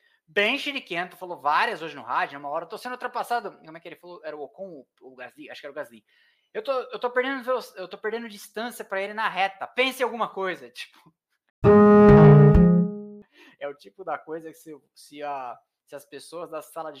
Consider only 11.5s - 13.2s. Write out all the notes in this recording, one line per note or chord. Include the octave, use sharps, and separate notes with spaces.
G#3
D3
D#3
D3
F3